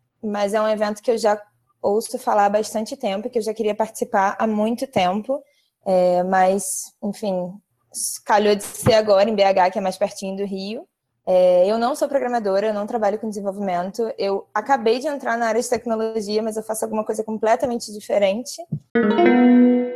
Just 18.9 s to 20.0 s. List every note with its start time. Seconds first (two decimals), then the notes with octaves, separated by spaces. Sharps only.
18.95 A#3
19.03 G#3
19.10 A#4
19.18 F4
19.26 B3